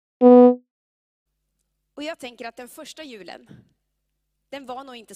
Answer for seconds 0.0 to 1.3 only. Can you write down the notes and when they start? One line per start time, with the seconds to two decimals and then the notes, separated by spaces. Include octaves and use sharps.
0.22 B3